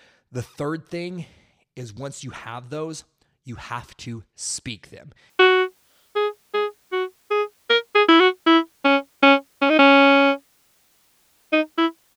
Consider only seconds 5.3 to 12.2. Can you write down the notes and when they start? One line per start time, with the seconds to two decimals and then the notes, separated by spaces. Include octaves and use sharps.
5.40 F#4
6.16 G#4
6.54 G#4
6.93 F#4
7.31 G#4
7.70 A#4
7.95 G#4
8.08 E4
8.20 F#4
8.47 E4
8.85 C#4
9.23 C#4
9.61 C#4
9.70 D#4
9.79 C#4
11.53 D#4
11.78 E4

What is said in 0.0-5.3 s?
the third thing is once you have those, you have to speak them.